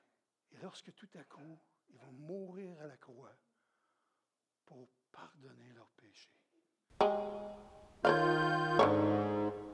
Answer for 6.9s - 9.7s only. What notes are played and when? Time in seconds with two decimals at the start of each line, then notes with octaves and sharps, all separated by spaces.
7.01 G#3 G4
8.05 D#3 F4 C#5 D5 F5 G6
8.79 G#2 D3 A3 C#5